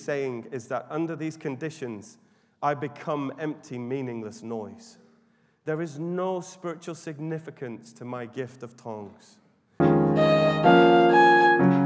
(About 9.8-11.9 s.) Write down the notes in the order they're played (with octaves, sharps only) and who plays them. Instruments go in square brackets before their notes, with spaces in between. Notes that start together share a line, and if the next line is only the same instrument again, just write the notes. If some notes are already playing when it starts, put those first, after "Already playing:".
Already playing: [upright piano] F2 D#3 G#3 C#4 F4
[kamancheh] D#5
[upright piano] F3 A#3 C#4 [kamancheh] F5
[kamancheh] G#5
[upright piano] C#3 F#3 C#4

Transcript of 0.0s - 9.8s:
saying is that under these conditions, I become empty, meaningless noise. There is no spiritual significance to my gift of tongues.